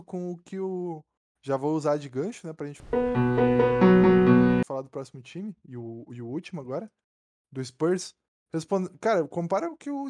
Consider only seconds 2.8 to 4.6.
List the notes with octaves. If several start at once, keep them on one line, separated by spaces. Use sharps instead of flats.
B3
B2
B3
B3
F#3
F#3
B2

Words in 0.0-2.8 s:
com o que o. Já vou usar de gancho, né, pra gente